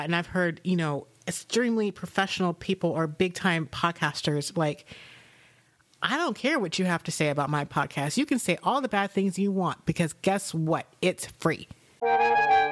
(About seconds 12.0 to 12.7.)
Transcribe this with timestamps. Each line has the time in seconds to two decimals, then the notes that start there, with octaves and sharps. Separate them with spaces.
12.01 A#3 G5
12.18 A#3 G#5
12.33 D3 G#5
12.49 D3 G5